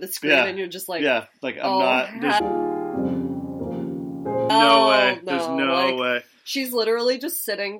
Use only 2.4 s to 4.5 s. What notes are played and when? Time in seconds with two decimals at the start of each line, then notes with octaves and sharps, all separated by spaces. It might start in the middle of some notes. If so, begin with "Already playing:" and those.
Already playing: D#2 D#3 G3 F4 G#4
2.93 F2 C#3 G3 C4
3.59 D#2 C#3 F3 A#3 C#4
4.25 A#2 G#3 C#4 G#4 C5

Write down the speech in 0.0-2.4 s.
the screen, Yeah. and you're just like, yeah, like I'm oh, not. There's